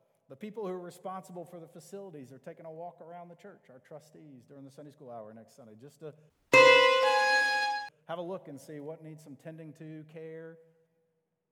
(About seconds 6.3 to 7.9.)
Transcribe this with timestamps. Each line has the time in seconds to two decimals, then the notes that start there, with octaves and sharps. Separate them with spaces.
6.53 B4 C5
7.04 G#5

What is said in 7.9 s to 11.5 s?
have a look and see what needs some tending to, care.